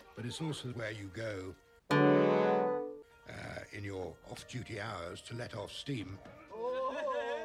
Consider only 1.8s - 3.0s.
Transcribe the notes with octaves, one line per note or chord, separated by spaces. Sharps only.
D3 F#3 G#3 B3